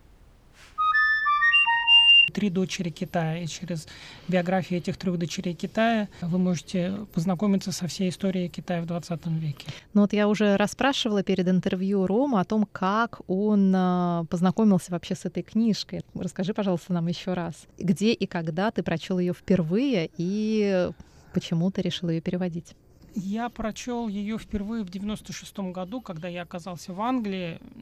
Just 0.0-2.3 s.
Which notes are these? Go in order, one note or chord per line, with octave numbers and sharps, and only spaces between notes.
D#6
A6
D6
A#6
F7
A#5
F7